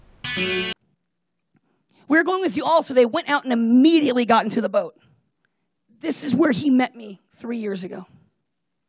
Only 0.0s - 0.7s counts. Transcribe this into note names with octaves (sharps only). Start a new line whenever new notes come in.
B3
F#3 A3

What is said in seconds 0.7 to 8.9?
We're going with you all, so they went out and immediately got into the boat. This is where he met me three years ago.